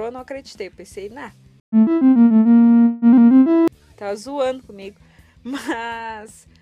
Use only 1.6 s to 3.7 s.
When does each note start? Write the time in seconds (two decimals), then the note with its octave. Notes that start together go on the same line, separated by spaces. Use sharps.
1.72 A3
1.87 E4
2.01 C4
2.16 A#3
2.31 A3
2.45 A#3
3.02 A#3
3.13 C4
3.18 A#3
3.31 C4
3.46 E4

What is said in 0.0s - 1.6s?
eu não acreditei. Eu pensei, nah,